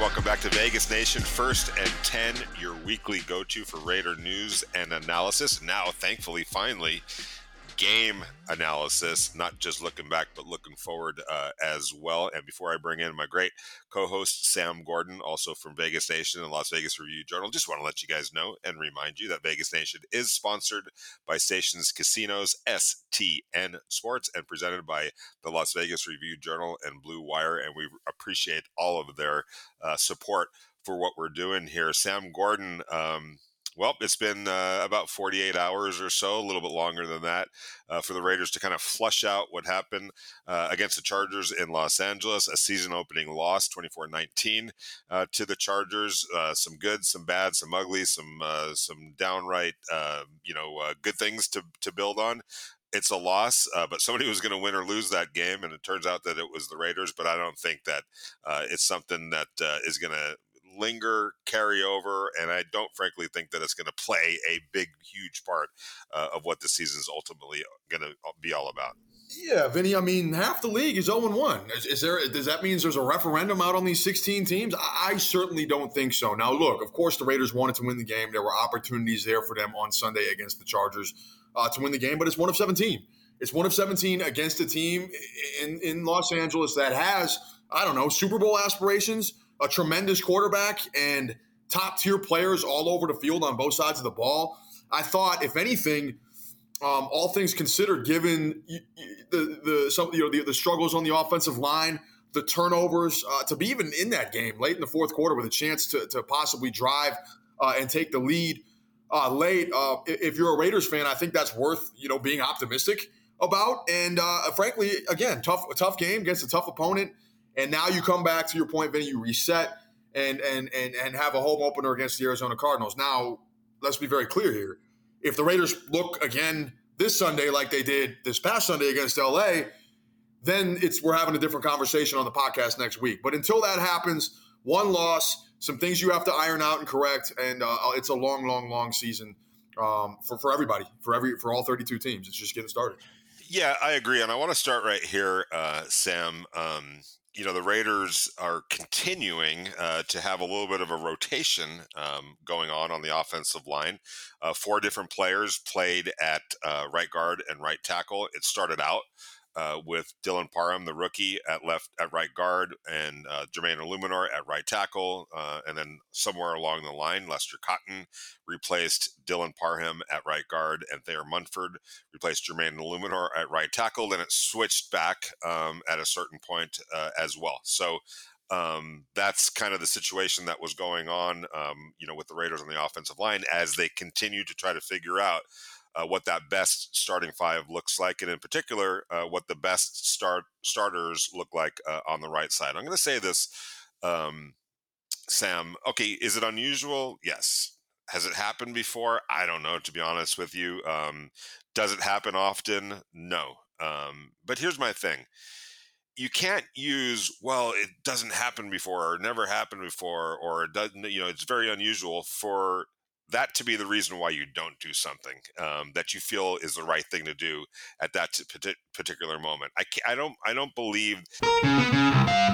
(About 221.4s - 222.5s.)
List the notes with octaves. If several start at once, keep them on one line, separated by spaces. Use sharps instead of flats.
A#4
C#3
B3
C#3
C2
G2 F5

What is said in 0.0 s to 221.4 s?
Welcome back to Vegas Nation. First and 10, your weekly go to for Raider news and analysis. Now, thankfully, finally, game analysis, not just looking back, but looking forward uh, as well. And before I bring in my great co host, Sam Gordon, also from Vegas Nation and Las Vegas Review Journal, just want to let you guys know and remind you that Vegas Nation is sponsored by Stations Casinos, STN Sports, and presented by the Las Vegas Review Journal and Blue Wire. And we appreciate all of their uh, support for what we're doing here. Sam Gordon, um, well, it's been uh, about 48 hours or so, a little bit longer than that, uh, for the Raiders to kind of flush out what happened uh, against the Chargers in Los Angeles, a season opening loss, 24 19 uh, to the Chargers. Uh, some good, some bad, some ugly, some uh, some downright, you know, good things to, to build on it's a loss, uh, but somebody was going to win or lose that game, and it turns out that it was the Raiders. But I don't think that uh, it's something that uh, is going to linger, carry over, and I don't frankly think that it's going to play a big, huge part uh, of what the season is ultimately going to be all about. Yeah, Vinny. I mean, half the league is zero one. Is, is, there? Does that mean there's a referendum out on these 16 teams? I, I certainly don't think so. Now, look, of course, the Raiders wanted to win the game. There were opportunities there for them on Sunday against the Chargers uh, to win the game, but it's one of 17. It's one of 17 against a team in in Los Angeles that has I don't know Super Bowl aspirations a tremendous quarterback and top tier players all over the field on both sides of the ball. I thought, if anything, um, all things considered, given the the some you know the, the struggles on the offensive line, the turnovers, uh, to be even in that game late in the fourth quarter with a chance to, to possibly drive uh, and take the lead uh, late. Uh, if you're a Raiders fan, I think that's worth you know being optimistic about. And uh, frankly, again, tough tough game against a tough opponent. And now you come back to your point, Vinny, you reset and and and and have a home opener against the Arizona Cardinals. Now, let's be very clear here. If the Raiders look again this Sunday like they did this past Sunday against LA, then it's we're having a different conversation on the podcast next week. But until that happens, one loss, some things you have to iron out and correct, and uh, it's a long, long, long season um, for for everybody, for every for all 32 teams. It's just getting started. Yeah, I agree, and I want to start right here, uh, Sam. Um, you know the Raiders are continuing uh, to have a little bit of a rotation um, going on on the offensive line. Uh, four different players played at uh, right guard and right tackle. It started out uh, with Dylan Parham, the rookie, at left at right guard, and uh, Jermaine Eluemunor at right tackle, uh, and then somewhere along the line, Lester Cotton replaced Dylan Parham at right guard, and Thayer Munford replaced Jermaine Eluemunor at right tackle. Then it switched back um, at a certain point uh, as well. So. Um, that's kind of the situation that was going on, um, you know, with the Raiders on the offensive line as they continue to try to figure out uh, what that best starting five looks like, and in particular, uh, what the best start starters look like uh, on the right side. I'm going to say this, um, Sam. Okay, is it unusual? Yes. Has it happened before? I don't know, to be honest with you. Um, does it happen often? No. Um, but here's my thing you can't use well it doesn't happen before or never happened before or it doesn't you know it's very unusual for that to be the reason why you don't do something um, that you feel is the right thing to do at that particular moment. I, I don't I don't believe